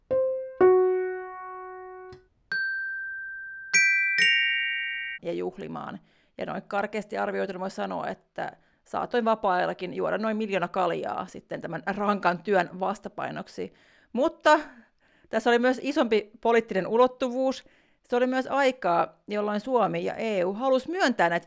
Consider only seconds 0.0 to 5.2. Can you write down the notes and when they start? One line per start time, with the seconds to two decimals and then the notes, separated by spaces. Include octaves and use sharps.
0.11 C5
0.61 F#4
2.52 G6
3.74 G6 B6 D7
4.18 A#6 C#7 F7